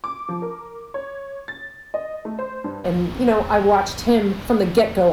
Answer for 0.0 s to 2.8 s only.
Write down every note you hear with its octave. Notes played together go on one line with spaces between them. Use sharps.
D6
F3
A#4
C#5
A6
D#5
A3
C5
G2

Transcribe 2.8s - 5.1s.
And you know, I watched him from the get go.